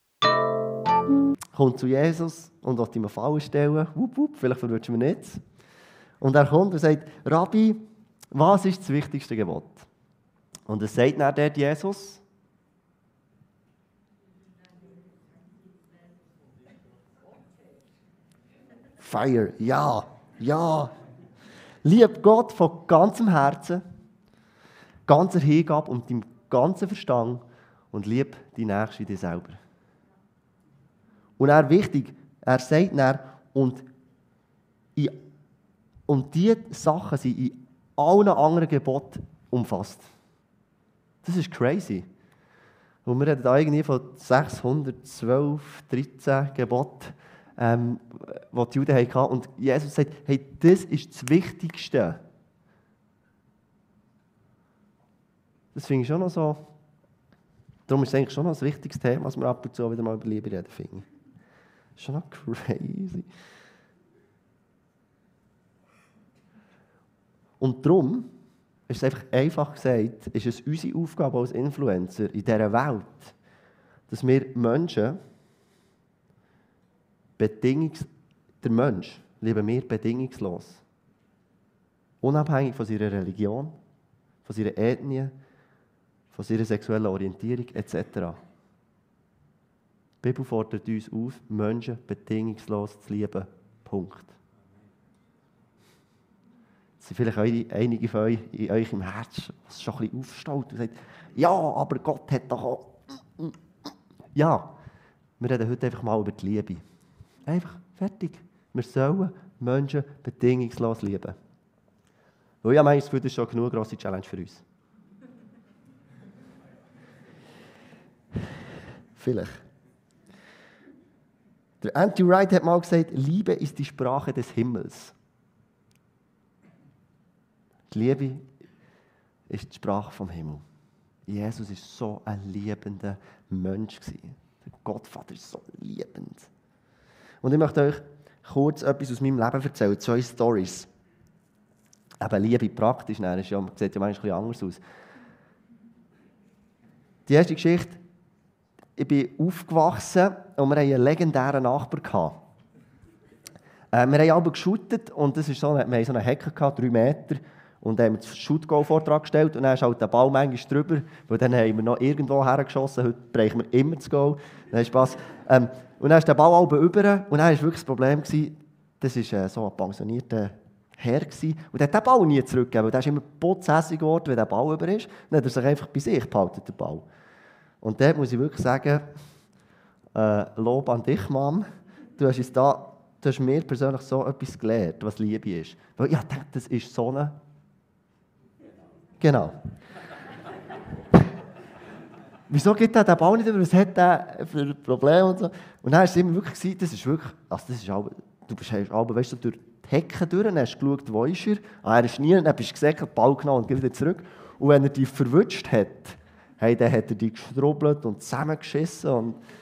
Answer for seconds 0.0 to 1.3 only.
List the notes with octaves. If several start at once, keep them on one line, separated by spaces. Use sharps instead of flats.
C3 A3 E4 D#5 D6
F2 D5 A5
C#4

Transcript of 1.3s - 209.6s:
kommt zu Jesus und will ihm eine Falle stellen. Wupp, wupp, vielleicht verwünschen wir nicht. Und er kommt und sagt, Rabbi, was ist das wichtigste Gebot? Und es sagt dann dort Jesus, Fire, ja, ja. Lieb Gott von ganzem Herzen, ganzer Hingabe und deinem ganzen Verstand und lieb die Nächste wie dich selber. Und er wichtig, er sagt dann, und, in, und diese Sachen sind in allen anderen Geboten umfasst. Das ist crazy. Und wir reden da irgendwie von 612, 13 Geboten. ähm, die die Juden hatten. Und Jesus sagt, hey, das ist das Wichtigste. Das finde ich schon noch so. Darum ist es eigentlich schon noch ein wichtiges Thema, was wir ab und zu wieder mal über Liebe reden, finde ist schon noch crazy. Und darum ist es einfach einfach gesagt, ist es unsere Aufgabe als Influencer in dieser Welt, dass wir Menschen bedingungs der Mensch lieben wir bedingungslos. Unabhängig von seiner Religion, von seiner Ethnie, von seiner sexuellen Orientierung etc. Die Bibel fordert uns auf, Menschen bedingungslos zu lieben. Punkt. Es sind vielleicht einige von euch in euch im Herz, was schon ein bisschen aufstaut und sagt, ja, aber Gott hat doch auch... Ja, wir reden heute einfach mal über die Liebe. Einfach fertig. Wir sollen Menschen bedingungslos lieben. Weil ich habe das Gefühl, das ist schon genug grosse Challenge für uns. Vielleicht. Der Andy Wright hat mal gesagt, Liebe ist die Sprache des Himmels. Die Liebe ist die Sprache vom Himmel. Jesus war so ein liebender Mensch. Der Gottvater ist so liebend. Und ich möchte euch kurz etwas aus meinem Leben erzählen, zwei Stories. Eben Liebe praktisch, nein, ist ja, sieht ja manchmal ein bisschen anders aus. Die erste Geschichte, ich bin aufgewachsen und wir hatten einen legendären Nachbar. Äh, wir haben aber geschootet und das ist so, wir hatten so eine Hecke, gehabt, drei Meter. Und haben den Shoot-Goal-Vortrag gestellt und dann ist halt der Ball manchmal drüber, weil dann haben wir noch irgendwo hergeschossen, heute brechen wir immer das Goal. Dann Spaß. Ähm, und dann ist der Ball halb über und dann war wirklich das Problem, gewesen, das war äh, so ein pensionierter Herr gewesen, und der hat den Ball nie zurückgegeben, weil der ist immer putzhässig geworden, wenn der Ball über ist. Dann hat er sich einfach bei sich behalten, den Ball. Und dort muss ich wirklich sagen, äh, Lob an dich, Mann. Du hast, da, du hast mir persönlich so etwas gelernt, was Liebe ist. Weil ich dachte, das ist so eine Genau. Wieso geht der den Ball nicht über? Was hat der für ein Problem und so? Und dann war es immer wirklich, gewesen, das ist wirklich, also das ist auch, du bist aber, weißt du, durch die Hecke durch, dann hast du geschaut, wo ist er? Ah, er ist nie, dann bist du gesagt, den Ball genommen und geht wieder zurück. Und wenn er dich verwünscht hat, hey, dann hat er dich gestrubbelt und zusammengeschissen und